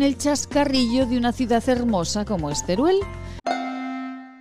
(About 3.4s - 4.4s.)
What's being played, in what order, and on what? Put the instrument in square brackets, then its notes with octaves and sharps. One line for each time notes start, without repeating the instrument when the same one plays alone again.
[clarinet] C4 [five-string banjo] F5 F#5